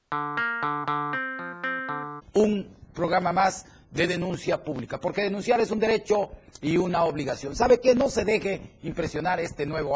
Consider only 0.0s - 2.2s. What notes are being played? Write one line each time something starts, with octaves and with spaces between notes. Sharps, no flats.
D3
A#3
D3
D3
C4
F3
C4
D3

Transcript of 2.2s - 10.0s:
un programa más de denuncia pública, porque denunciar es un derecho y una obligación. ¿Sabe que No se deje impresionar este nuevo